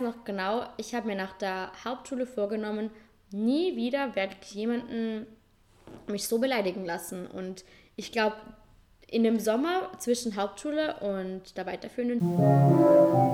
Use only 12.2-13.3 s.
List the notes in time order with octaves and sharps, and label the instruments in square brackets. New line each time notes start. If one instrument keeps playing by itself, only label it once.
[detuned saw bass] F3
[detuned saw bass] C#3 [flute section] C#4 D#5 F5
[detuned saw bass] F3 [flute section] E4 D5
[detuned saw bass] C3 [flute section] F#5 G5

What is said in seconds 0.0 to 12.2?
noch genau, ich habe mir nach der Hauptschule vorgenommen, nie wieder werde ich jemanden mich so beleidigen lassen. Und ich glaube, in dem Sommer zwischen Hauptschule und der weiterführenden